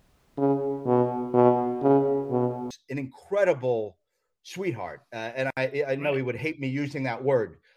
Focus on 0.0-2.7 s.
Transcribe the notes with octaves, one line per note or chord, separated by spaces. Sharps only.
C#3
B2
B2
C#3
B2